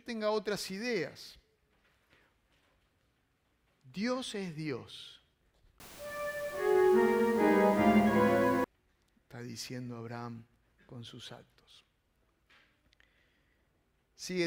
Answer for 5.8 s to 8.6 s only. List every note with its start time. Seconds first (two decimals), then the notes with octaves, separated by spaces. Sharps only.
6.00 D5
6.54 F#4 G#4
6.92 A3 A#3 A#4
7.37 G3 D#4 G#4 B4
7.77 D2 A2 G#3 F4 G4 F5
8.07 C4 F4 B4 C#5